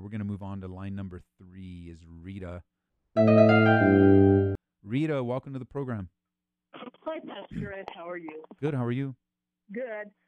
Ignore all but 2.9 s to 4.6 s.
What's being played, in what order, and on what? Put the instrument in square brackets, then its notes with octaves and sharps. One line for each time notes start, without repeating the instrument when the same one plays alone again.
[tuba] A2 [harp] E5
[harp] D#5
E5
F5
G5
[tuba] G2